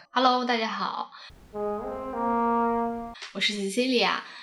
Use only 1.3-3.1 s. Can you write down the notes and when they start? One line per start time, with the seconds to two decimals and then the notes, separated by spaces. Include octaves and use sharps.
1.53 G#3
1.84 C4
2.14 A#3